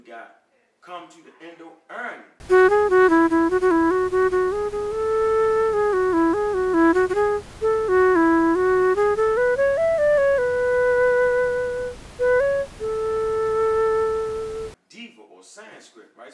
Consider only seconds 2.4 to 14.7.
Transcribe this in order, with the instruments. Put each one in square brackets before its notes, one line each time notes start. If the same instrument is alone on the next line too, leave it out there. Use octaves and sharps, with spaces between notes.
[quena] F#4
G#4
F#4
E4
E4
F#4
F#4
E4
F#4
F#4
F#4
G#4
G#4
A4
G#4
F#4
E4
G#4
F#4
E4
F#4
F#4
G#4
A4
F#4
E4
F#4
G#4
A4
B4
C#5
E5
D5
C#5
B4
B4
C#5
A4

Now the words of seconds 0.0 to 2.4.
got come to the Indo-Aryan,